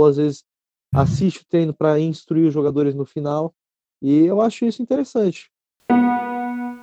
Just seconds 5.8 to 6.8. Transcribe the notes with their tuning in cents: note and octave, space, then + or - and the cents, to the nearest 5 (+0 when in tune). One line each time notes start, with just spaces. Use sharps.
B3 -25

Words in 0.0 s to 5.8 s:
às vezes assiste o treino para instruir os jogadores no final. E eu acho isso interessante.